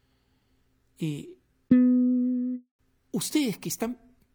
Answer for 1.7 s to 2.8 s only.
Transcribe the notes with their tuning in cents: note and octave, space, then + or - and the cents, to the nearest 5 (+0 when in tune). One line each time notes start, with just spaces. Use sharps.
B3 +20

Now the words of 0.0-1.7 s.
eh,